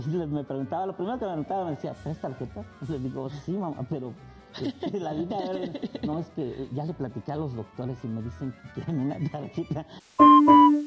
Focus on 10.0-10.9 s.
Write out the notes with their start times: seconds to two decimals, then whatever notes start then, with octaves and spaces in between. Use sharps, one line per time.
10.19 D4 C6
10.47 D4 B5